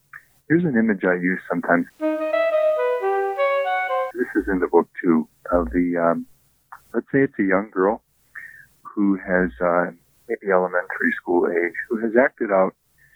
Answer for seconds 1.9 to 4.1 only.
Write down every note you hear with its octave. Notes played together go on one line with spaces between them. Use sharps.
D#4
D#5
E5
D#5
B4
G4
C#5
F#5
C5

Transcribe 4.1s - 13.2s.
This is in the book too of the, um, let's say it's a young girl who has, uh, maybe elementary school age, who has acted out